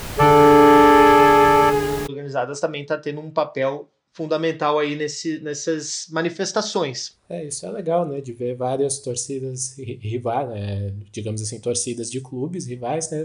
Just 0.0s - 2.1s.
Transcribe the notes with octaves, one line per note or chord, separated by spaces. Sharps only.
D3 D4 G#4 A4 D5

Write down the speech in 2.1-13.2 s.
organizadas também tá tendo um papel fundamental aí nesse, nessas manifestações. É, isso é legal, né, de ver várias torcidas rivais, né, digamos assim, torcidas de clubes rivais, né,